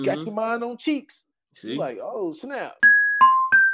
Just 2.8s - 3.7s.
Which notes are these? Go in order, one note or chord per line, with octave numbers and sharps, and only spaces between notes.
G#6
C6
G6